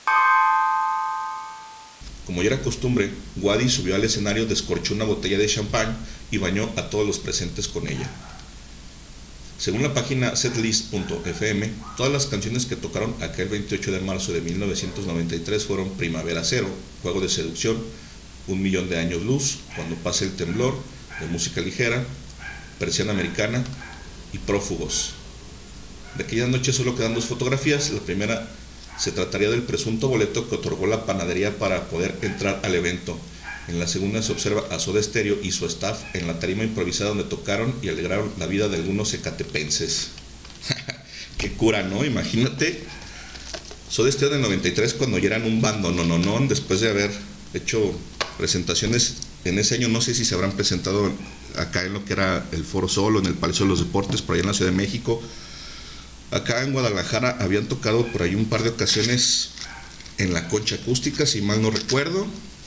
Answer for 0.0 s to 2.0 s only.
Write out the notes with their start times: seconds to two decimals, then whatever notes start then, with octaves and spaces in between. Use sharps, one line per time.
0.07 A5 C6 D6 D#6 G6 C#7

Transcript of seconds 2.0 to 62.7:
como ya era costumbre, Wadi subió al escenario, descorchó una botella de champán y bañó a todos los presentes con ella. Según la página setlist.fm, todas las canciones que tocaron aquel 28 de marzo de 1993 fueron Primavera Cero, Juego de Seducción, Un Millón de Años Luz, Cuando pase el temblor, de música ligera, Persiana Americana y Prófugos. De aquella noche solo quedan dos fotografías. La primera se trataría del presunto boleto que otorgó la panadería para poder entrar al evento. En la segunda se observa a Soda Stereo y su staff en la tarima improvisada donde tocaron y alegraron la vida de algunos ecatepenses. Qué cura, ¿no? Imagínate. Soda Stereo del 93 cuando ya eran un bando, no, no, no, después de haber hecho presentaciones en ese año, no sé si se habrán presentado acá en lo que era el Foro Solo, en el Palacio de los Deportes, por allá en la Ciudad de México. Acá en Guadalajara habían tocado por ahí un par de ocasiones en la concha acústica, si mal no recuerdo